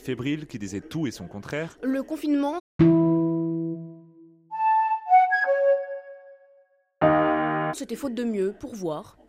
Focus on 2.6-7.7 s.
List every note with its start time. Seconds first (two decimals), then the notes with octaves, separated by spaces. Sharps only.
2.79 E3 E4
4.53 A5
5.09 F#5
5.31 G#6
5.47 C#5
7.01 D#2 D#4